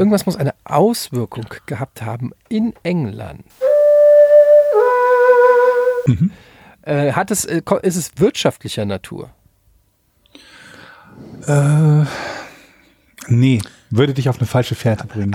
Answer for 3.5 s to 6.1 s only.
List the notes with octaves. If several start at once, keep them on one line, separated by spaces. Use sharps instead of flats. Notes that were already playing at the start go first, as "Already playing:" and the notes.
C5
D5
G#4
B4